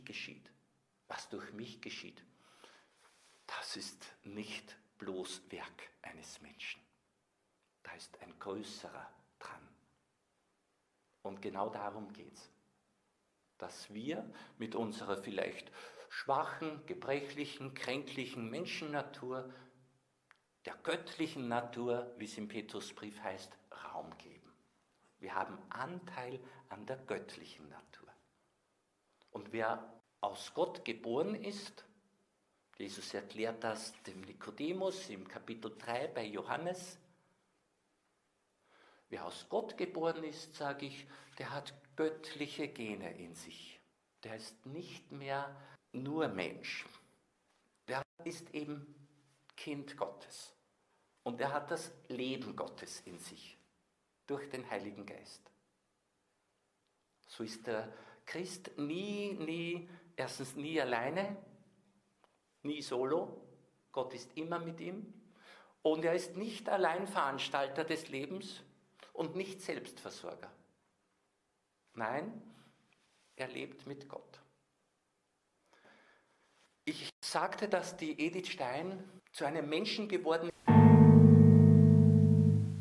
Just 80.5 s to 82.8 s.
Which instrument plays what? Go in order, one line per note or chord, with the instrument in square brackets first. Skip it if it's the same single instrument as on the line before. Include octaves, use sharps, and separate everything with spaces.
[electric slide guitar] G#2 D#3 A3 A#3 F#4 A5